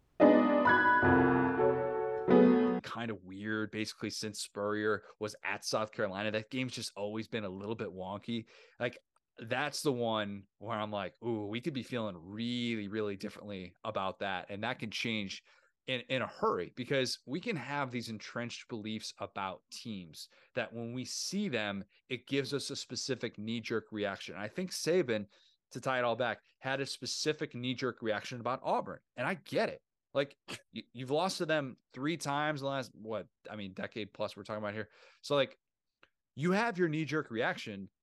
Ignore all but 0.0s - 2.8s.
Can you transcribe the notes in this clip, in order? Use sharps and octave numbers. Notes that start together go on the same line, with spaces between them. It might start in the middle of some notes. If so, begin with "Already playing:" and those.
G#3 B3 D4 D#4 G#4 D#5
B5 F#6 G#6
C2 F2
F#4 A4 C#5
F#3 A3 B3 G#4